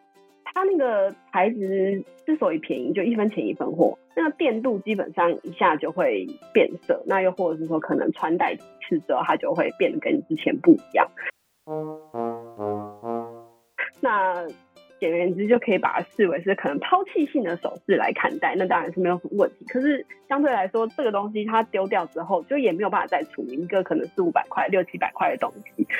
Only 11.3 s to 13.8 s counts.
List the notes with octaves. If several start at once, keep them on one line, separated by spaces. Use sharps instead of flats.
D#3
A#2
G#2
A#2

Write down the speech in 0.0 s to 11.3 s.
它那个材质之所以便宜，就一分钱一分货，那个电镀基本上一下就会变色，那又或者是说可能穿戴几次之后，它就会变得跟之前不一样，